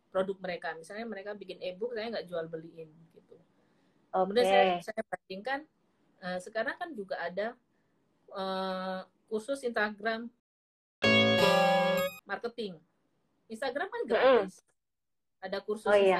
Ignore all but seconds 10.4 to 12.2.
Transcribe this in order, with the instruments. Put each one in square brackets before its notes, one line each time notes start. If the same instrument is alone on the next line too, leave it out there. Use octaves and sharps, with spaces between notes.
[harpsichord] A1 [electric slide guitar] C#5
[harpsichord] F3 G3
D#6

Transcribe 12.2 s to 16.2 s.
marketing. Instagram kan gratis. Ada kursus Oh, iya.